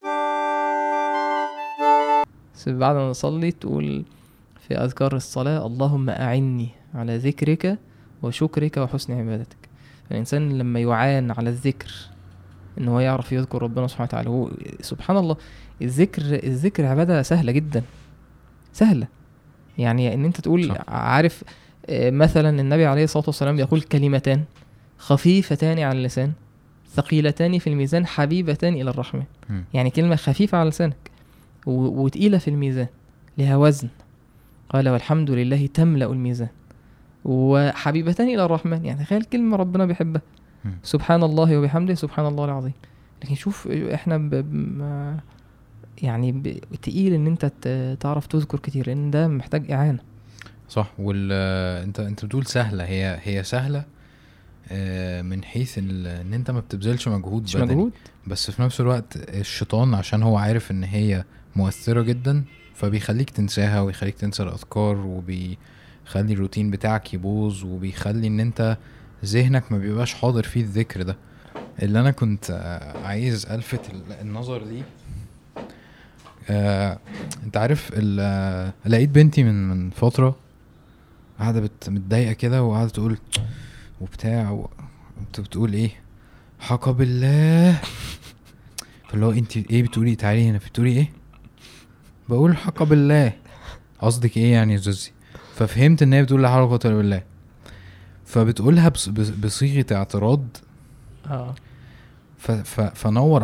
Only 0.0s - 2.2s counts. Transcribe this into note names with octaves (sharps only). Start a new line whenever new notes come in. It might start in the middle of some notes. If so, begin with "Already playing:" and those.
D4 G4 D6
D6
C6
C6
B5
A5
D4 A4 A5
B5
A5